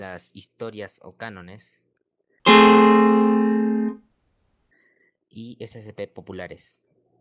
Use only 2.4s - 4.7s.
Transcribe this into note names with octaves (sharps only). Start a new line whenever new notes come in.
A3 C4 G#4 C5